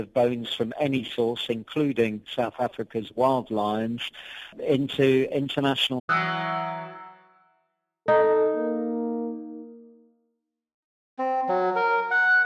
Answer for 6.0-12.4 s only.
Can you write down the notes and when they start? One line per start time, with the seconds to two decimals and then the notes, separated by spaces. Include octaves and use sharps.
6.09 E3 F#3 D#6 E6 F#6
8.08 D#4 A4
8.56 A#3
11.19 C4
11.49 F#3
11.76 A#4
12.11 F#5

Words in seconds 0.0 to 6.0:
of bones from any source, including South Africa's wild lions, into international